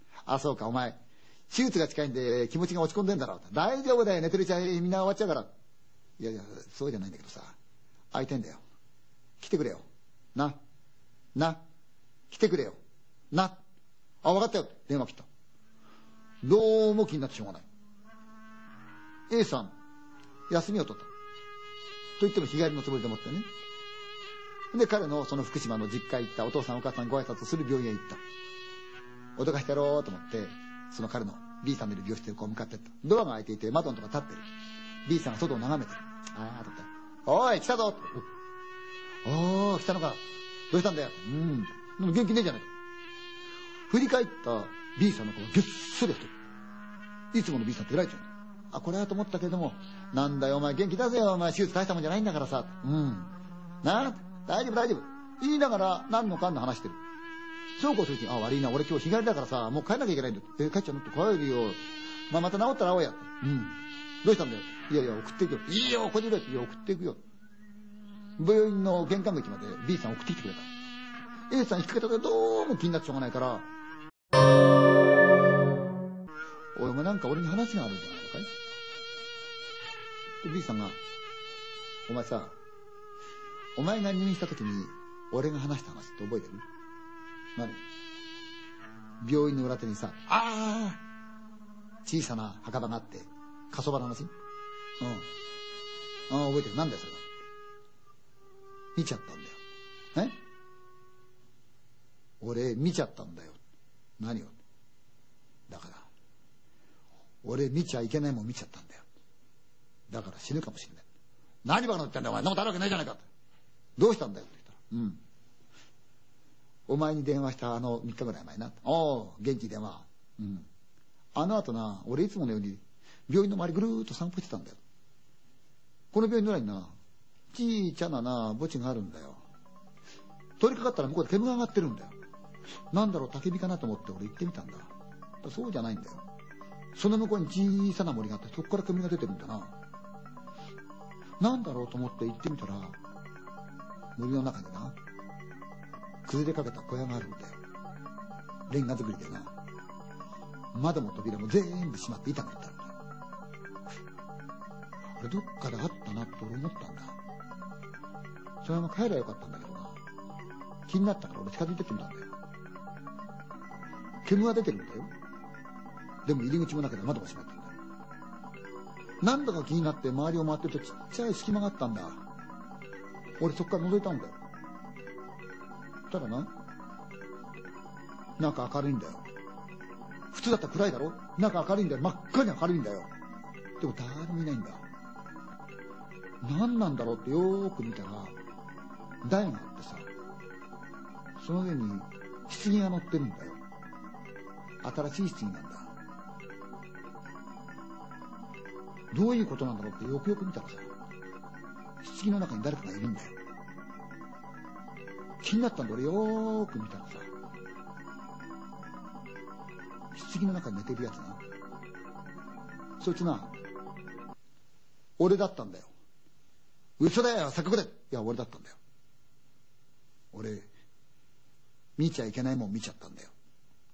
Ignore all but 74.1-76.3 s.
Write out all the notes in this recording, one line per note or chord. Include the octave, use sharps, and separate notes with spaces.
C#3 F#3 D#4 C5 D5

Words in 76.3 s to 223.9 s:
おいもなんか俺に話があるんじゃないのかい？で ?B さんが、お前さ、お前が入院した時に俺が話した話って覚えてる？何？病院の裏手にさ、ああ小さな墓場があって、火葬場の話？うん。ああ、覚えてる。なんだよ、それは。見ちゃったんだよ。え？俺、見ちゃったんだよ。何を？だから、俺見ちゃいけないもん見ちゃったんだよ。だから死ぬかもしれない。何バカなってんだよ、お前。そんなことあるわけないじゃないか。どうしたんだよって言ったら。うん。お前に電話したあの3日ぐらい前な。おお、元気電話。うん。あの後な、俺いつものように病院の周りぐるーっと散歩してたんだよ。この病院の裏にな、ちいちゃなな、墓地があるんだよ。通りかかったら向こうで煙が上がってるんだよ。なんだろう、焚き火かなと思って俺行ってみたんだ。そうじゃないんだよ。その向こうに小さな森があって、そこから煙が出てるんだな。なんだろうと思って行ってみたら、森の中にな、崩れかけた小屋があるんだよ。レンガ作りでな。窓も扉も全部閉まって板がいったんだよ。これどっかであったなって俺思ったんだ。そのまま帰ればよかったんだけどな。気になったから俺近づいてってみたんだよ。煙が出てるんだよ。でも入り口もなければ窓も閉まってんだよ。なんだか気になって周りを回ってるとちっちゃい隙間があったんだ。俺そっから覗いたんだよ。たらな、中明るいんだよ。普通だったら暗いだろ中明るいんだよ。真っ赤に明るいんだよ。でも誰もいないんだ。何なんだろうってよーく見たら、台があってさ、その上に棺が乗ってるんだよ。新しい棺なんだ。どういうことなんだろうってよくよく見たらさ、棺の中に誰かがいるんだよ。気になったんだ俺よーく見たらさ、棺の中に寝てるやつな。そいつな、俺だったんだよ。嘘だよ、錯覚だいや、俺だったんだよ。俺、見ちゃいけないもん見ちゃったんだよ。